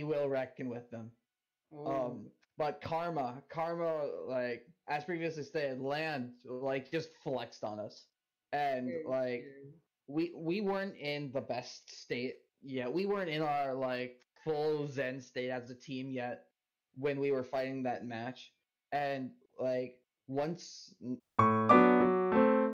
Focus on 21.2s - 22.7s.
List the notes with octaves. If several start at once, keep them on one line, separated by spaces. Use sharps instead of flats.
A2 C#6
F#3 B3 D4 D6
F#3
A3 C4